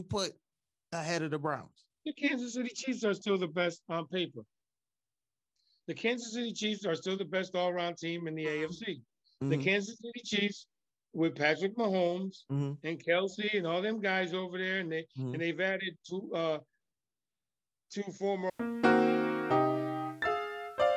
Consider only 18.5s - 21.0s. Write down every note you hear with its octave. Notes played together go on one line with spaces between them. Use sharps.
A#3
D#3 A#3 C4 F#4 A#4
C3 D#4 G4
G#4 F5 E6 A6
C5 D5 F5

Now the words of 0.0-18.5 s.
put ahead of the Browns? The Kansas City Chiefs are still the best on paper. The Kansas City Chiefs are still the best all-around team in the AFC. The Mhm, Kansas City Chiefs with Patrick Mahomes mhm, and Kelce and all them guys over there, and they mhm. and they've added two uh two former